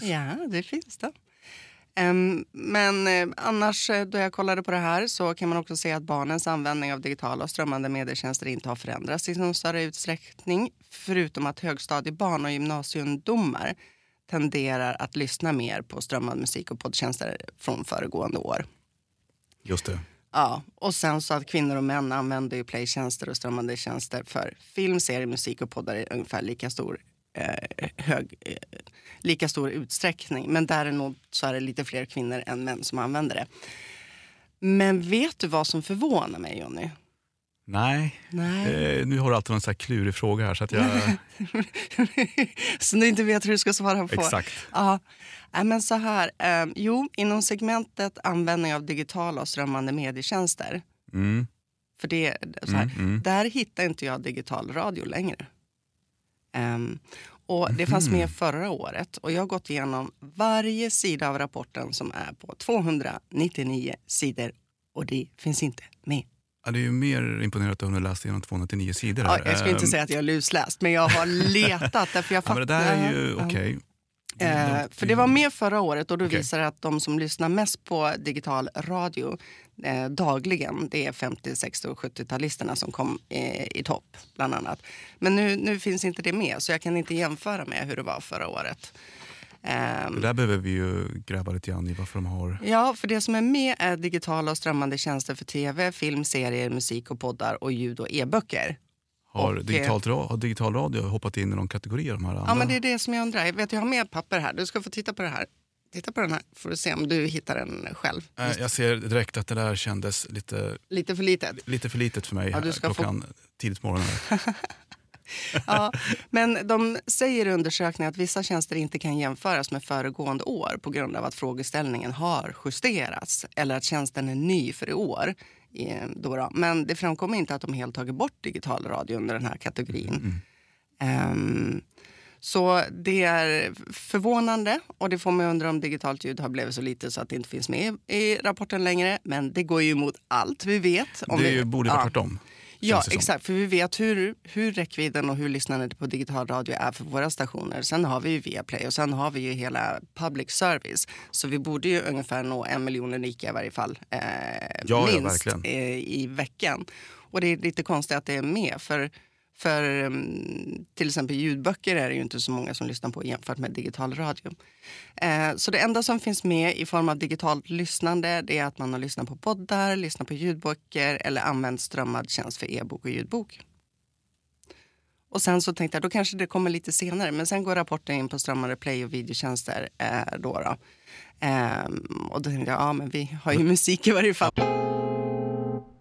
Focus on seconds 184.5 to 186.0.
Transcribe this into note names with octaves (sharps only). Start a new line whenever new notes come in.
B2 A3 C4 G#4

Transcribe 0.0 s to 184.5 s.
Ja, det finns det. Men annars då jag kollade på det här så kan man också se att barnens användning av digitala och strömmande medietjänster inte har förändrats i någon större utsträckning. Förutom att högstadiebarn och gymnasieungdomar tenderar att lyssna mer på strömmad musik och poddtjänster från föregående år. Just det. Ja, och sen så att kvinnor och män använder ju playtjänster och strömmande tjänster för film, serie, musik och poddar i ungefär lika stor eh, hög, eh, lika stor utsträckning. Men däremot så är det lite fler kvinnor än män som använder det. Men vet du vad som förvånar mig Jonny? Nej, Nej. Eh, nu har du alltid någon så här klurig fråga här. Så att jag, Som du inte vet hur du ska svara på. exakt. Ja, Nej, men så här. Eh, jo, inom segmentet användning av digitala och strömmande medietjänster. Mm. För det, så här, Mm, mm. Där hittar inte jag digital radio längre. Ehm, och Det fanns Mhm. med förra året och jag har gått igenom varje sida av rapporten som är på 299 sidor och det finns inte med. Ja, det är ju mer imponerande att du har läst igenom 299 sidor. Ja, jag skulle inte Ehm, säga att jag har lusläst, men jag har letat. Därför jag Ja, men det där är ju Ja. okej. Eh, för det var med förra året och då Okej. visar det att de som lyssnar mest på digital radio eh, dagligen, det är 50, 60 och 70-talisterna som kom eh, i topp bland annat. Men nu, nu finns inte det med så jag kan inte jämföra med hur det var förra året. Ehm, Det där behöver vi ju gräva lite grann i varför de har... Ja, för det som är med är digitala och strömmande tjänster för tv, film, serier, musik och poddar och ljud och e-böcker. Har, Och, digitalt, ra- har digital radio hoppat in i någon kategori av de här andra? Ja, men det är det som jag undrar. Jag, vet, jag har med papper här. Du ska få titta på det här. Titta på den här får du se om du hittar den själv. Eh, Jag ser direkt att det där kändes lite, Lite för litet. lite för litet för mig Ja, du ska få- klockan tidigt på morgonen. Ja, men de säger i undersökningen att vissa tjänster inte kan jämföras med föregående år på grund av att frågeställningen har justerats eller att tjänsten är ny för i år. Då då. Men det framkommer inte att de helt tagit bort digital radio under den här kategorin. Ehm, så det är förvånande och det får mig undra om digitalt ljud har blivit så lite så att det inte finns med i rapporten längre. Men det går ju emot allt vi vet. Om det vi, borde vara ja. tvärtom. Ja, exakt. För vi vet hur, hur räckvidden och hur lyssnandet på digital radio är för våra stationer. Sen har vi ju Viaplay och sen har vi ju hela public service. Så vi borde ju ungefär nå en miljon unika i varje fall. Eh, ja, minst verkligen. eh, i veckan. Och det är lite konstigt att det är med. För, för mm, till exempel ljudböcker är det ju inte så många som lyssnar på jämfört med digital radio. Eh, så det enda som finns med i form av digitalt lyssnande det är att man har lyssnat på poddar, lyssnat på ljudböcker eller använt strömmad tjänst för e-bok och ljudbok. Och sen så tänkte jag, då kanske det kommer lite senare. Men sen går rapporten in på strömmade play och videotjänster. Eh, då då. Ehm, och då tänkte jag, ja men vi har ju musik i varje fall.